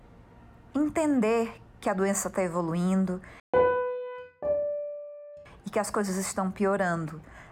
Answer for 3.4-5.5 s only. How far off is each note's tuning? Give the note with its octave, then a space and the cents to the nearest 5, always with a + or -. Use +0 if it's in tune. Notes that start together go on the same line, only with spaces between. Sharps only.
B4 +10
D5 -5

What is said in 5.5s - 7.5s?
e que as coisas estão piorando.